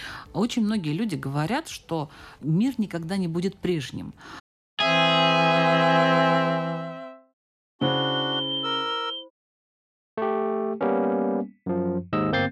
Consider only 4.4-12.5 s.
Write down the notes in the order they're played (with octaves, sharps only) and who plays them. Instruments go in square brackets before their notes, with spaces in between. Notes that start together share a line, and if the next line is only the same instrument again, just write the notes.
[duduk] E3 [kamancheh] C4 E5 [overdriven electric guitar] G#4
[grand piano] C#3 F#5 [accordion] D4 F#4 [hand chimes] E4 C5 B5 [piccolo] G7
[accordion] A#4 E6
[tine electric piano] A3 G4
G3 A#3 B3 C#4
F#2 F3
D#2 G#2 D#5 E6
G1 A#3 C4 G6 A6 C7